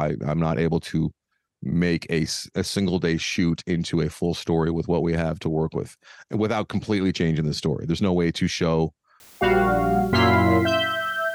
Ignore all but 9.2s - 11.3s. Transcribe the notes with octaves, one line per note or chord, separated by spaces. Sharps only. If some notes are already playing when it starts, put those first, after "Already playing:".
A#1 G3 F#4 F5
F#2 A#2 E4 F5 C6 B6
E5 G6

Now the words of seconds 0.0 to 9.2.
I I'm not able to make a, a single day shoot into a full story with what we have to work with without completely changing the story. There's no way to show